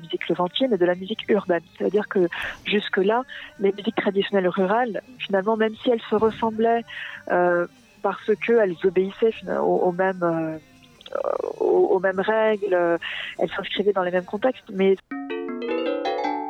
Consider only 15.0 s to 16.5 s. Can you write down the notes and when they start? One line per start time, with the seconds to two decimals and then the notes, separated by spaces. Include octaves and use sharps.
15.11 C#4
15.30 F4 A4
15.48 B3
15.62 A#4
15.68 E4 G4 B4
15.78 C5
15.86 D4 B4 C#5
16.05 F#4 A4 F5 G5
16.18 G#5
16.24 D4 G5 A5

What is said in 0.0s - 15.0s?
musique levantine et de la musique urbaine. C'est-à-dire que jusque-là, les musiques traditionnelles rurales, finalement, même si elles se ressemblaient parce qu'elles obéissaient euh, aux, mêmes règles, euh, elles s'inscrivaient dans les mêmes contextes, mais